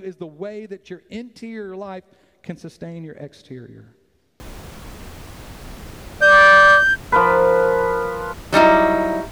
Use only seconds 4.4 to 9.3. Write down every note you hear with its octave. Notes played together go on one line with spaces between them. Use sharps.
D5 G6
F3 A#4 B4
F#3 G3 D#4 E4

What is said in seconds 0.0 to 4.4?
is the way that your interior life can sustain your exterior.